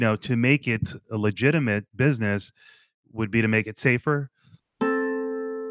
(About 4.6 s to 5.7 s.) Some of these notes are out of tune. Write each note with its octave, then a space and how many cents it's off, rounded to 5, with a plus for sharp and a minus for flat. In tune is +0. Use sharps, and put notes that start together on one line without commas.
C4 +10 A4 +0